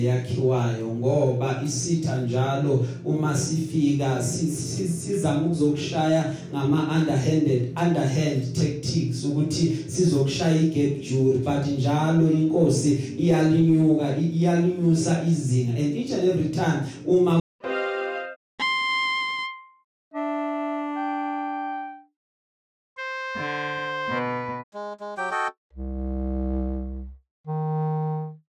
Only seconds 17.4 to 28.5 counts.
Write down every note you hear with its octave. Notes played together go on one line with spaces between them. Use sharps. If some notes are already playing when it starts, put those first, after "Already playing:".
C4 F4 G4 B4 C5 D#5 F5
C6
D4 E5
G5
C5
D3
B2 B4
G#3
G#3
F#3 G4 G5
F#4 A4 D#5 G5
C2
D#3